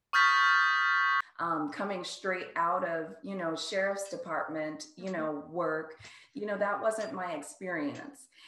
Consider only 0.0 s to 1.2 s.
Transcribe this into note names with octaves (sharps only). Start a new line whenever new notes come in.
C#6 D#6 F6 G6 A6 B6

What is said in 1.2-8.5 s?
um, coming straight out of, you know, sheriff's department, you know, work, you know, that wasn't my experience.